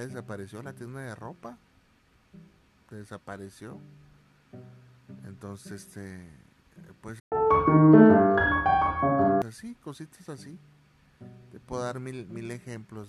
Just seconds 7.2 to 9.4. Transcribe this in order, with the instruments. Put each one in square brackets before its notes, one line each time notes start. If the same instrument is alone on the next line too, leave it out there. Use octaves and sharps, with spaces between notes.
[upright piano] A4
C#6
D#3
A3
G2
G#6
C#6
G5
C#6
C#3
G2